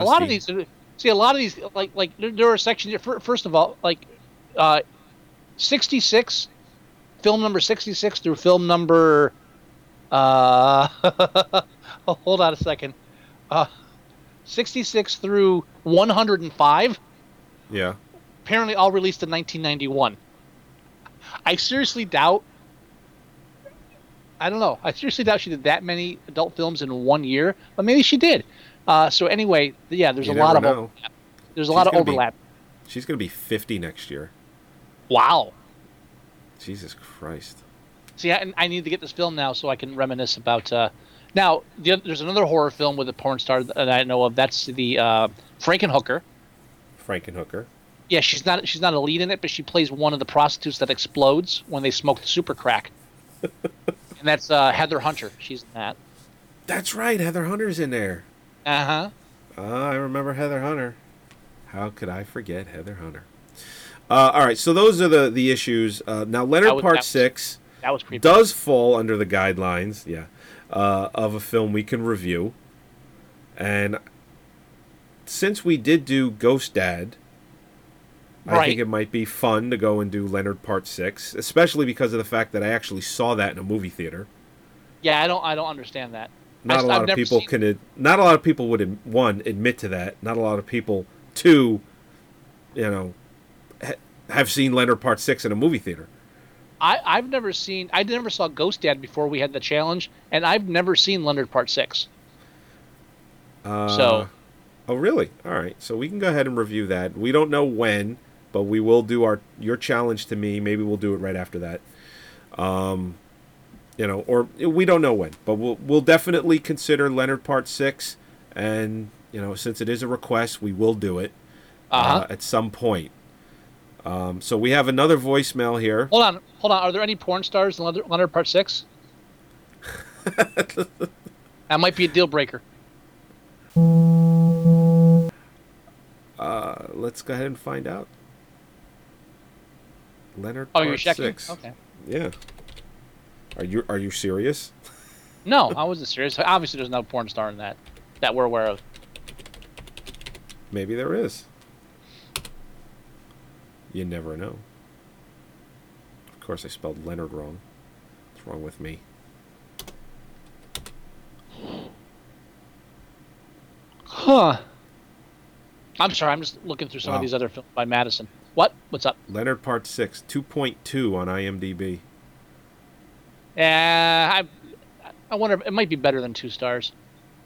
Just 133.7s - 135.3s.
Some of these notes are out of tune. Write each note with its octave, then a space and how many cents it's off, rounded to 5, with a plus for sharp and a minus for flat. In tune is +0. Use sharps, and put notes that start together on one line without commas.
E3 +5
E3 +10